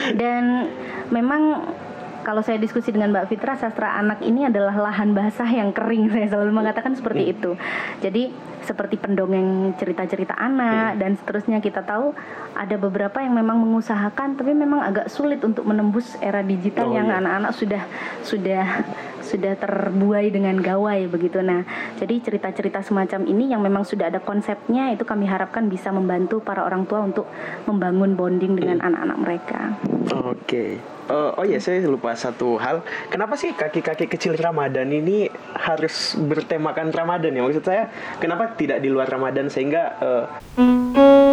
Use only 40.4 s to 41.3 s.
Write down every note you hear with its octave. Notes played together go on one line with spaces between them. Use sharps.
B3
C#4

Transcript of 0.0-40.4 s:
dan memang kalau saya diskusi dengan Mbak Fitra sastra anak ini adalah lahan basah yang kering. Saya selalu mengatakan seperti itu. Jadi seperti pendongeng cerita-cerita anak dan seterusnya kita tahu ada beberapa yang memang mengusahakan tapi memang agak sulit untuk menembus era digital Oh, yang iya. anak-anak sudah sudah sudah terbuai dengan gawai begitu. Nah jadi cerita-cerita semacam ini yang memang sudah ada konsepnya itu kami harapkan bisa membantu para orang tua untuk membangun bonding dengan anak-anak mereka. Oke. Eh, oh ya, saya lupa satu hal. Kenapa sih kaki-kaki kecil Ramadan ini harus bertemakan Ramadan ya? Maksud saya, kenapa tidak di luar Ramadan sehingga eh,